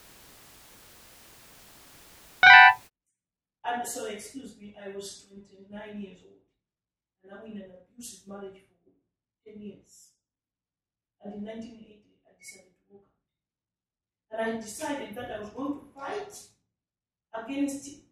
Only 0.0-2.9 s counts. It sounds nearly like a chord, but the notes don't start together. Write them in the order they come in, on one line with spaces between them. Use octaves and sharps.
F#5 G5 B5 A5